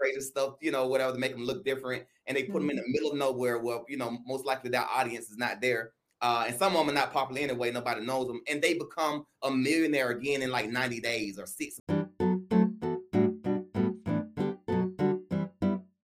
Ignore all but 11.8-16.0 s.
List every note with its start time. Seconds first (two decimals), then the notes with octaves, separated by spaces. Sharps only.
11.89 E3 G3 D4 G4
12.20 F#3 B3 F#4 A4
12.51 F#3 A3 C4 E4 A4
12.82 E3 B3 F#4 A4
13.13 A2 G3 D4 F#4
13.44 B2 G3 D4 F#4
13.74 A2 G3 B3 F#4 A4
14.06 A2 E3 B3 D4
14.37 D3 G3 B3 E4 G4
14.68 B2 F#3 B3 F#4 A4
14.99 D3 G3 D4 F#4
15.31 E3 G3 C4
15.62 G3 B3 E4